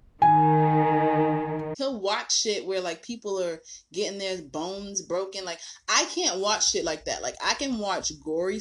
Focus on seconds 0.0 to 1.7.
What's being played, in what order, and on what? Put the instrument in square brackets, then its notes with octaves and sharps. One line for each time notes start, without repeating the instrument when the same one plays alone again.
[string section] D#3 [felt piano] G#5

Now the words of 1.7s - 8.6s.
he'll watch shit where like people are getting their bones broken. Like I can't watch shit like that. Like I can watch gory